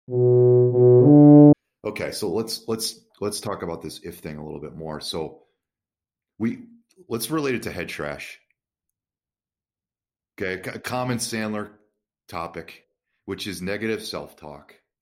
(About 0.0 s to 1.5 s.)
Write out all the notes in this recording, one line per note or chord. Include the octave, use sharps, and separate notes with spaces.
B2
B2
D3